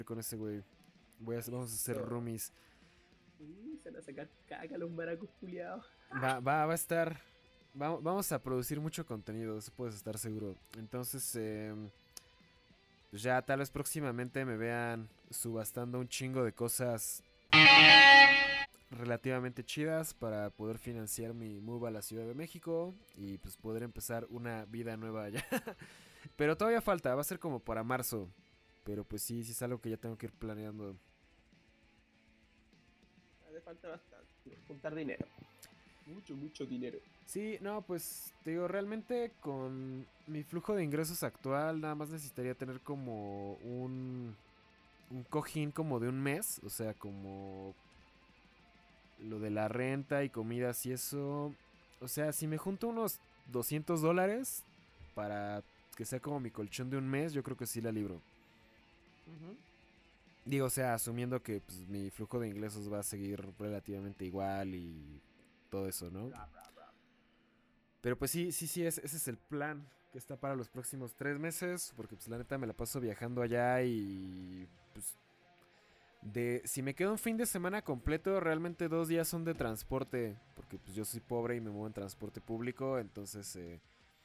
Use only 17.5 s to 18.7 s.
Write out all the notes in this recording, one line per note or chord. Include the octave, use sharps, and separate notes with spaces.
D#3
C#4
D#3
C#4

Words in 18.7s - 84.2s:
relativamente chidas para poder financiar mi move a la Ciudad de México y pues poder empezar una vida nueva allá. Pero todavía falta, va a ser como para marzo. Pero pues sí, sí es algo que ya tengo que ir planeando. Hace falta bastante. Juntar dinero. Mucho, mucho dinero. Sí, no, pues te digo, realmente con mi flujo de ingresos actual nada más necesitaría tener como un, un cojín como de un mes, o sea, como lo de la renta y comidas y eso. O sea, si me junto unos 200 dólares para que sea como mi colchón de un mes, yo creo que sí la libro. Digo, o sea, asumiendo que pues, mi flujo de ingresos va a seguir relativamente igual y todo eso, ¿no? Bla, bla, bla. Pero pues sí, sí, sí, es- ese es el plan que está para los próximos tres meses. Porque pues la neta me la paso viajando allá y pues... De, si me quedo un fin de semana completo, realmente dos días son de transporte. Porque pues yo soy pobre y me muevo en transporte público. Entonces, eh,